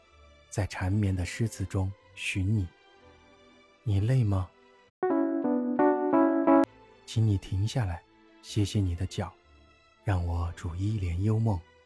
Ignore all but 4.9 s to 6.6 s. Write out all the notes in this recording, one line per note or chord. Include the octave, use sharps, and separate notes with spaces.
F#4
C#4 E4
B3 D4
D4 F#4
C#4 E4
C#4 E4